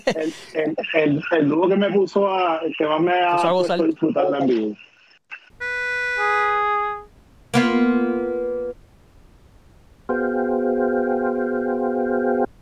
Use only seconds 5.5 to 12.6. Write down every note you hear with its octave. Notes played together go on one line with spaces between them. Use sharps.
B4
G#4
A#3 B3 F4
B3 F#4 G#4 C5 F5 G5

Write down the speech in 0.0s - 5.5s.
el, el, el, el dúo que me puso a. el que más me ha puesto a disfrutar la NBA.